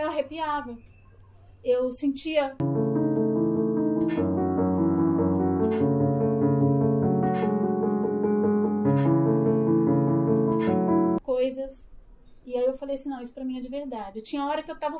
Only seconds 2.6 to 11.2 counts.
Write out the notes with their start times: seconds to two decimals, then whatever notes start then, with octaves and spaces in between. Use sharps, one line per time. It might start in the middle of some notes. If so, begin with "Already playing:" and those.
Already playing: C#3 E3
2.75 A3
2.95 D#4
3.16 A3
3.35 E3
3.55 A3
3.77 D#4
3.96 E3
4.17 F#2
4.37 F#4
4.58 F#2
4.77 E3
4.98 E3
5.18 F#2
5.40 F#4
5.59 A3
5.80 C#3
6.00 C#3
6.20 A3
6.41 C#3
6.61 C#3
6.81 A3
7.02 F#3
7.23 F#4
7.42 G#3
7.63 F#4
7.83 G#3
8.04 G#3
8.23 G#3
8.44 G#3
8.64 G#3
8.85 C#3
9.05 E3
9.26 A3
9.46 A3
9.67 E3
9.87 C#3
10.07 E3
10.27 A3
10.47 E4
10.67 F#3
10.88 E4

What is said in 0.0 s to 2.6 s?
eu arrepiava, eu sentia